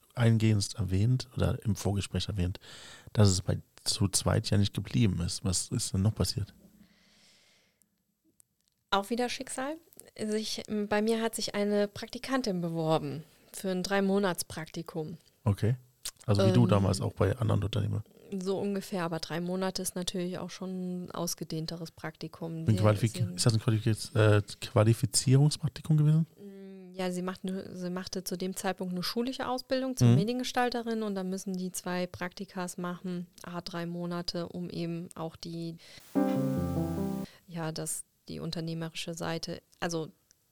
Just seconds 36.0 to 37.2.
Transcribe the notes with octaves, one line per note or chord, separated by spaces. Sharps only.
G3 C4 D4
C#3
F2
E3
G3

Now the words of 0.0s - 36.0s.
eingehend erwähnt oder im Vorgespräch erwähnt, dass es bei zu zweit ja nicht geblieben ist. Was ist denn noch passiert? Auch wieder Schicksal. Sich, bei mir hat sich eine Praktikantin beworben für ein Drei-Monats-Praktikum. Okay. Also wie du Ähm, damals auch bei anderen Unternehmen. So ungefähr, aber drei Monate ist natürlich auch schon ein ausgedehnteres Praktikum. Qualifik ist das ein Qualifiz äh, Qualifizierungspraktikum gewesen? Mm, Ja, sie, macht sie machte zu dem Zeitpunkt eine schulische Ausbildung zur Mhm. Mediengestalterin und dann müssen die zwei Praktikas machen, a drei Monate, um eben auch die,